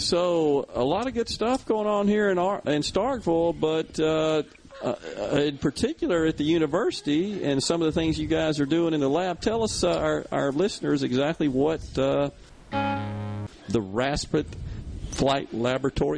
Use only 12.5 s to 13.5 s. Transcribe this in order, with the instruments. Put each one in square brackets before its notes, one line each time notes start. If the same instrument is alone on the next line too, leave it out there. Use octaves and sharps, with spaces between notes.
[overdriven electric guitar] G#2 [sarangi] C#4
[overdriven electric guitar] G#2